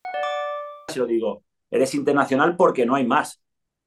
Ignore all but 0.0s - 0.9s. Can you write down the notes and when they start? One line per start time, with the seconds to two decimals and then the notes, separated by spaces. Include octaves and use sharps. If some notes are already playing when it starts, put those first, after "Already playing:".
0.05 F#5
0.14 D5
0.23 D6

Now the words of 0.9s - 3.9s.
se lo digo, eres internacional porque no hay más.